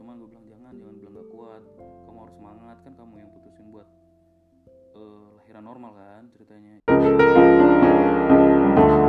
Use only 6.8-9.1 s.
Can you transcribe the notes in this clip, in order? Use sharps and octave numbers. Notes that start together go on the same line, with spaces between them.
C#2 C#3 F3 A#4
A4
A#4
C#2 C#3 F3 F4
D4
C#2 C#3 F3 C#4
C#2 C#3 F3
G3
D2 D3 F3 A3